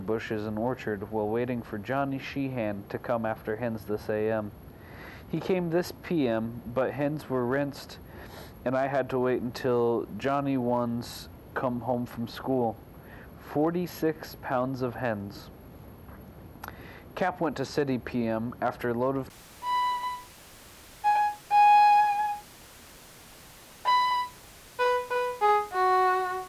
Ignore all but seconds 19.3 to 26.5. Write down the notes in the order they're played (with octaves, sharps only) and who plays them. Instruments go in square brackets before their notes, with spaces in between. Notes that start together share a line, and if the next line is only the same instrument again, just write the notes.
[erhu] B5
G#5
G#5
B5
B4
B4
G#4
F#4